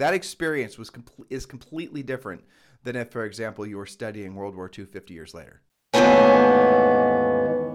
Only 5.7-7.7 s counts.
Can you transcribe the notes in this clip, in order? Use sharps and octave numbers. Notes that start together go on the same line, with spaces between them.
D#2 G#2 E3 A3 B3 C#4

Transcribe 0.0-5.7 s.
That experience was com- is completely different than if, for example, you were studying World War II 50 years later.